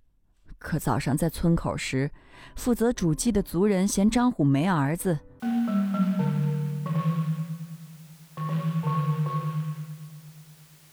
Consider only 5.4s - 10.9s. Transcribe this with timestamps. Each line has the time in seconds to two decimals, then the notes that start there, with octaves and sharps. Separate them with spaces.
5.42 A#3
5.68 G3
5.94 F#3
6.19 D3
6.86 E3
6.96 D#3
8.37 D#3
8.49 E3
8.83 D3
8.87 D#3
9.26 D#3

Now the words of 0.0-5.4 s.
可早上在村口时，负责主祭的族人嫌张虎没儿子，